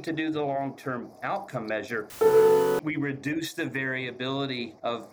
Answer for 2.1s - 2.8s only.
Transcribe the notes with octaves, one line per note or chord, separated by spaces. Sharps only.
C#3 F#3 B3 A4